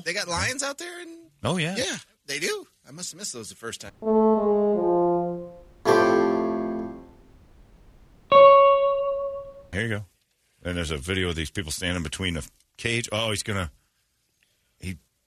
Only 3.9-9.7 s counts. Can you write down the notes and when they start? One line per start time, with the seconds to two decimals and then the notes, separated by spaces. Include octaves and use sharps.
4.03 A3
4.37 G#3
4.75 F3
5.86 F2 A2 A3 G4 C5
8.32 C#5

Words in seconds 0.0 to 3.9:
They got lions out there, and Oh yeah. Yeah. they do. I must have missed those the first time.